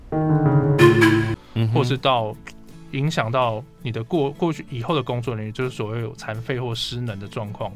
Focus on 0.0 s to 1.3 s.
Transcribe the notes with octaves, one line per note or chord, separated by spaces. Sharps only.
D#3
D3
C#3
C#3
A2 F4
E4